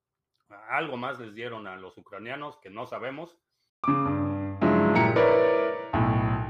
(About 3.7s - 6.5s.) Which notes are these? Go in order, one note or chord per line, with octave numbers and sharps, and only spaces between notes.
C#3 D6
G2
G2 C#3 F3 F#3 G#3 E4
A#2 G#3 E4 G4 A#5 C#7
E4 A#4 B4 C#5 D5
B1 A2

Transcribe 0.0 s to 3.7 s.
Algo más les dieron a los ucranianos que no sabemos